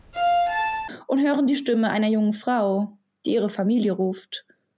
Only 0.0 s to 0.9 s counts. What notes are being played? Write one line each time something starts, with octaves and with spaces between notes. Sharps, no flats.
F5
A5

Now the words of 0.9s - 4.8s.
und hören die Stimme einer jungen Frau, die ihre Familie ruft,